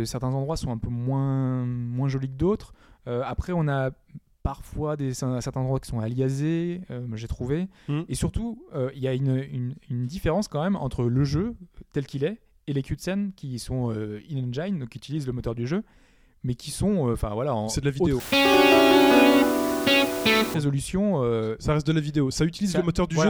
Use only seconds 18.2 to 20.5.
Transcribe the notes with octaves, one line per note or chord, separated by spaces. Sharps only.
C#4
G4
D4 F#4
E4 G4
D4 F#4
B3 D4
C#4
A3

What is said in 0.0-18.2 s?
Certains endroits sont un peu moins, moins jolis que d'autres. Euh, après, on a parfois des, certains endroits qui sont aliasés, euh, j'ai trouvé. Mm. Et surtout, euh, il y a une, une, une différence quand même entre le jeu tel qu'il est et les cutscenes qui sont euh, in-engine, donc qui utilisent le moteur du jeu, mais qui sont enfin voilà, en de la vidéo, haute hein.